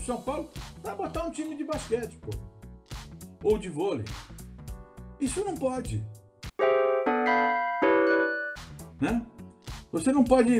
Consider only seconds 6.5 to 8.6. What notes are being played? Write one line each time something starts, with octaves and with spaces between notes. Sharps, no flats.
G4 G#4 C5 E5 G5
B3 D4 A4 D5 F#5
F5 B5 G6 B6 C7
D4 E4 G4 B4 C#5
D5 F#6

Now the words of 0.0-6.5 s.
São Paulo, para botar um time de basquete, pô. Ou de vôlei. Isso não pode.